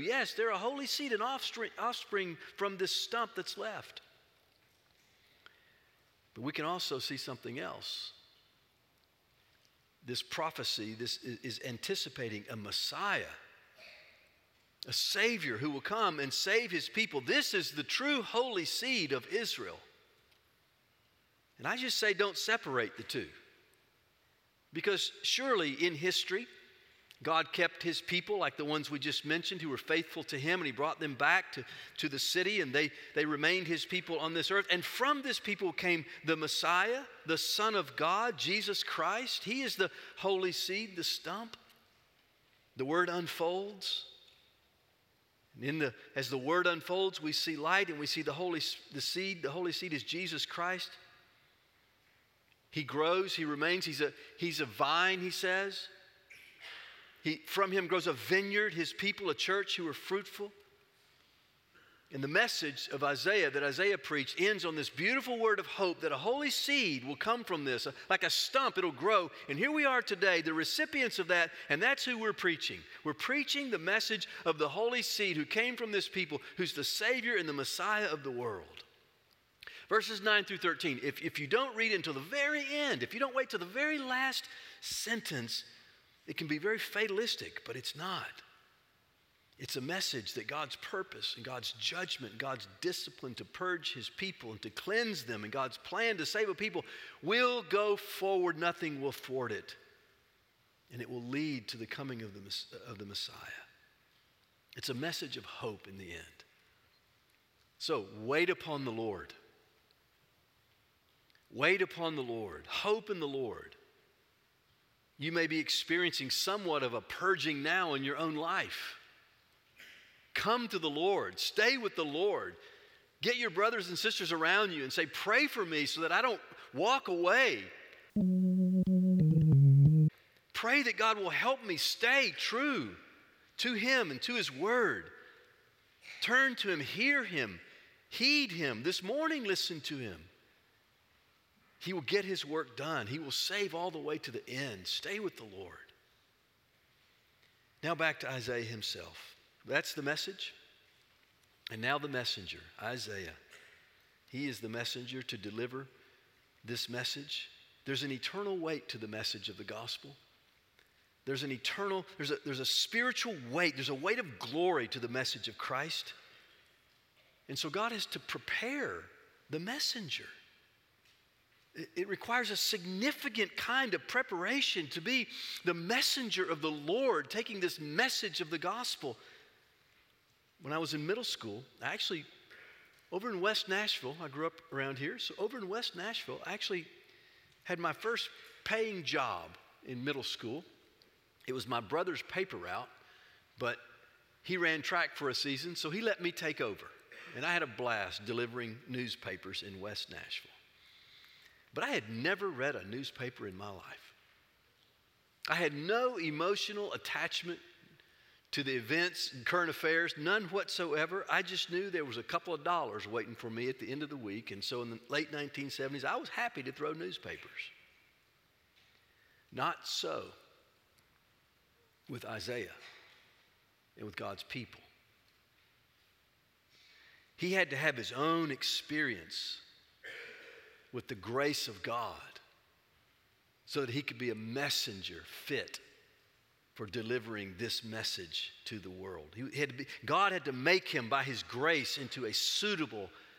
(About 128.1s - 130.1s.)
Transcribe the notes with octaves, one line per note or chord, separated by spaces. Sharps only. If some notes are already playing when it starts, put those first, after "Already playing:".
G#3
F#3
F#3
D#3
E3
D#3
C#3
D#3